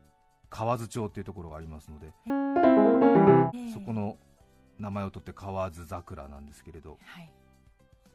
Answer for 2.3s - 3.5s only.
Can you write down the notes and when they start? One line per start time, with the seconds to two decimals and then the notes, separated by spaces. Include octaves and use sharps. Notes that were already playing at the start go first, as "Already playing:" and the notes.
Already playing: C#4
2.56 F4
2.63 C4 E4
2.77 G#3
2.85 A#3
2.94 C4
3.01 A#3 C#4
3.15 E3 G3
3.27 C3 E3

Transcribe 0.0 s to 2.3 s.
河津町っていうところがありますので、え。